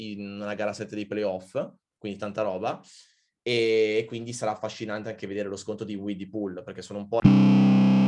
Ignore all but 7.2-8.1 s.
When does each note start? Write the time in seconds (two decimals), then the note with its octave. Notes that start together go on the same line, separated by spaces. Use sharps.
7.24 C3 G3 C4 D4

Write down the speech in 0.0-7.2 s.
in una gara 7 dei playoff, quindi tanta roba e quindi sarà affascinante anche vedere lo sconto di Widdy Pool, perché sono un po'